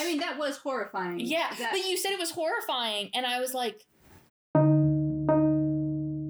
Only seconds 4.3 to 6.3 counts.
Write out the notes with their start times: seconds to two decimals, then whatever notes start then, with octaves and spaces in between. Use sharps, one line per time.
4.55 D3 D#4
4.83 D2
5.09 D2
5.29 D#4